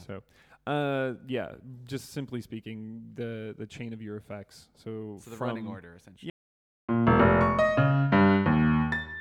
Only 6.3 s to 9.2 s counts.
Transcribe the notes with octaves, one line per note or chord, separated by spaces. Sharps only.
A#2
E1
F1
C#6
D#5
C#3
G2
D#2
A6